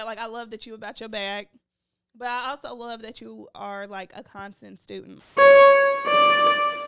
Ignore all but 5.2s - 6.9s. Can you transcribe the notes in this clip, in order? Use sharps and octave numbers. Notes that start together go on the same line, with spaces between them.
C#5
D5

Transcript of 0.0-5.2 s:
Like I love that you about your bag. But I also love that you are like a constant student.